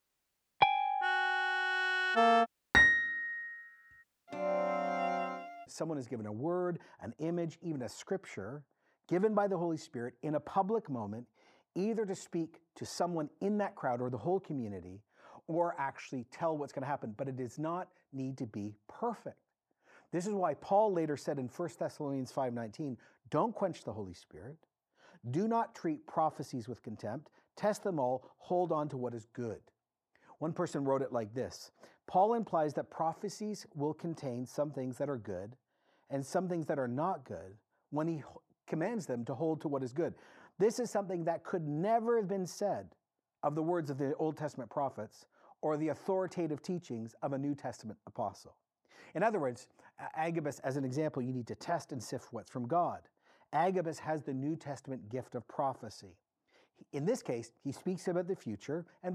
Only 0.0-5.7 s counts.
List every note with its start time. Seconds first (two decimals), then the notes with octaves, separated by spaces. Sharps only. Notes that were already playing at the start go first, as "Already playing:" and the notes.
0.62 G5 G#5
1.02 F#4
2.16 A#3 A4
2.75 A#6
4.32 F#3 C4 D4 F5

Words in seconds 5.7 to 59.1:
someone is given a word, an image, even a scripture given by the Holy Spirit in a public moment, either to speak to someone in that crowd or the whole community, or actually tell what's going to happen. But it does not need to be perfect. This is why Paul later said in 1 Thessalonians 5:19, "Don't quench the Holy Spirit. Do not treat prophecies with contempt. Test them all. Hold on to what is good." One person wrote it like this Paul implies that prophecies will contain some things that are good and some things that are not good when he commands them to hold to what is good. This is something that could never have been said of the words of the Old Testament prophets or the authoritative teachings of a New Testament apostle. In other words, Agabus, as an example, you need to test and sift what's from God. Agabus has the New Testament gift of prophecy. In this case, he speaks about the future, and